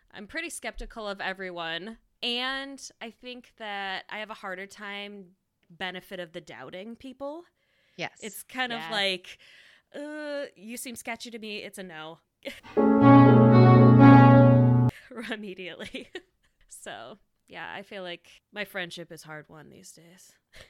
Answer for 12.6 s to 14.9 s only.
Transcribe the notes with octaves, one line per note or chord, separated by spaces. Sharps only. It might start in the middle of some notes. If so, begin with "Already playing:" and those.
A3 C#4 G#4
B2 C#4
A3 C#4 G#4
B2 F#4
A3 C#4 G#4
B2 C#4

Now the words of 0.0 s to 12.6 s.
I'm pretty skeptical of everyone. And I think that I have a harder time benefit of the doubting people. Yes. It's kind Yeah. of like uh, you seem sketchy to me. It's a no